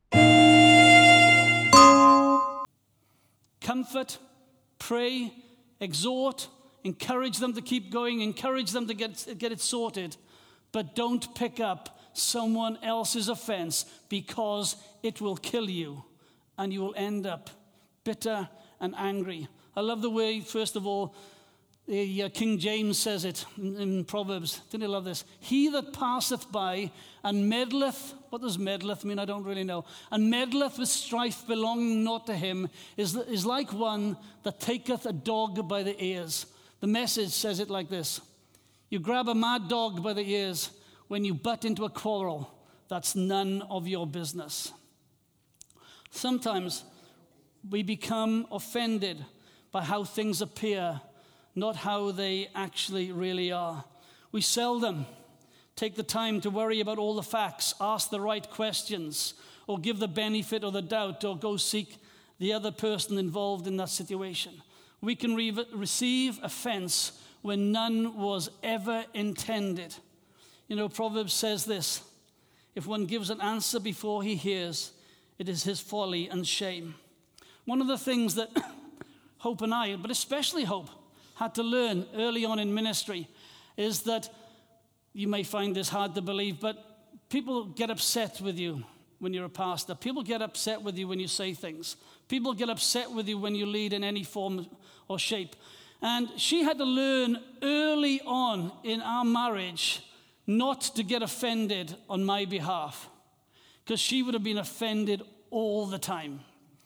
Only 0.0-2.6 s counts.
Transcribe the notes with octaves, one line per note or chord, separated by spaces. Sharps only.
A#2 D#4 F5
C#4 C6 D#6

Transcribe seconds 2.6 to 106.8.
Comfort, pray, exhort, encourage them to keep going, encourage them to get, get it sorted, but don't pick up someone else's offense because it will kill you and you will end up bitter and angry. I love the way, first of all, the, uh, King James says it in, in Proverbs. Didn't you love this? He that passeth by and meddleth, what does meddleth mean? I don't really know. And meddleth with strife belonging not to him is, is like one that taketh a dog by the ears. The message says it like this You grab a mad dog by the ears when you butt into a quarrel. That's none of your business. Sometimes we become offended by how things appear not how they actually really are. We seldom take the time to worry about all the facts, ask the right questions, or give the benefit of the doubt, or go seek the other person involved in that situation. We can re- receive offense when none was ever intended. You know, Proverbs says this if one gives an answer before he hears, it is his folly and shame. One of the things that Hope and I, but especially Hope, had to learn early on in ministry is that you may find this hard to believe, but people get upset with you when you're a pastor. People get upset with you when you say things. People get upset with you when you lead in any form or shape. And she had to learn early on in our marriage not to get offended on my behalf because she would have been offended all the time.